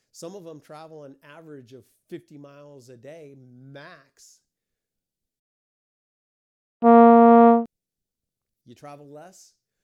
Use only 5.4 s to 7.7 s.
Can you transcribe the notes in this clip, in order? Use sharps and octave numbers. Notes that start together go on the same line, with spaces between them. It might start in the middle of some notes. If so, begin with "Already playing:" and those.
A#3